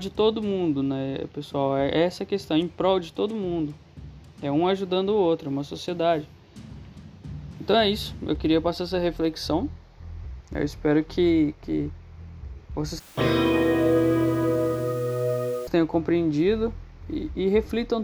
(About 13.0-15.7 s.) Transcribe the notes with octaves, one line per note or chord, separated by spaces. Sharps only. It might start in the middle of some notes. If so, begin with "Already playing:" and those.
D#2 B2 C4 E4 B4 D#5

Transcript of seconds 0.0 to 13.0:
de todo mundo, né, pessoal? É essa questão, em prol de todo mundo. É um ajudando o outro, é uma sociedade. Então é isso, eu queria passar essa reflexão. Eu espero que, que vocês